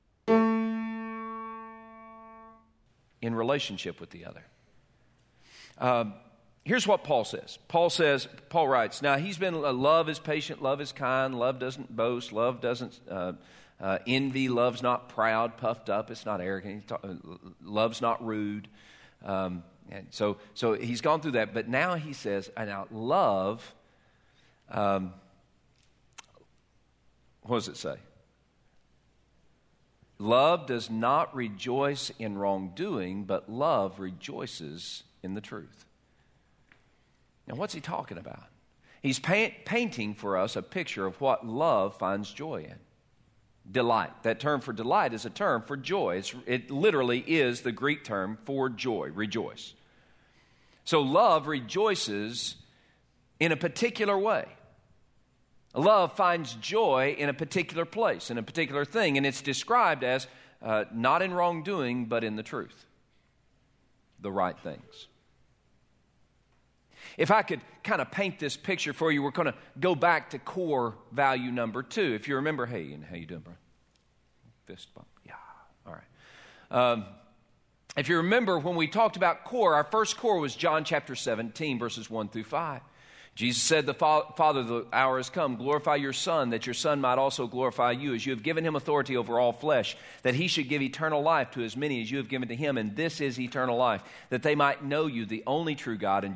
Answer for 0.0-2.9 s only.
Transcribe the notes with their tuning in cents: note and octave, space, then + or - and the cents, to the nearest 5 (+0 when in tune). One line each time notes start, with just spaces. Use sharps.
A3 +25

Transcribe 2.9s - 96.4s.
in relationship with the other. Uh, here's what Paul says. Paul says, Paul writes, now he's been, uh, love is patient, love is kind, love doesn't boast, love doesn't uh, uh, envy, love's not proud, puffed up, it's not arrogant, talk, uh, love's not rude. Um, and so, so he's gone through that, but now he says, and now love, um, what does it say? Love does not rejoice in wrongdoing, but love rejoices in the truth. Now, what's he talking about? He's paint, painting for us a picture of what love finds joy in delight. That term for delight is a term for joy. It's, it literally is the Greek term for joy, rejoice. So love rejoices in a particular way. Love finds joy in a particular place, in a particular thing, and it's described as uh, not in wrongdoing, but in the truth, the right things. If I could kind of paint this picture for you, we're going to go back to core value number two. If you remember, hey, and how you doing, bro? Fist bump. Yeah. All right. Um, if you remember when we talked about core, our first core was John chapter 17, verses 1 through 5. Jesus said, The Father, the hour has come. Glorify your Son, that your Son might also glorify you, as you have given him authority over all flesh, that he should give eternal life to as many as you have given to him. And this is eternal life, that they might know you, the only true God, and